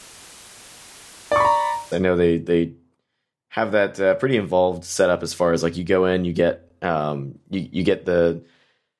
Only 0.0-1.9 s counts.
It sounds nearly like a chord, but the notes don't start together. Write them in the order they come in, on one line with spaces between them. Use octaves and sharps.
D5 C#6 B5 A#5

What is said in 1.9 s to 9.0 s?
I know they they have that uh, pretty involved setup as far as like you go in, you get um you you get the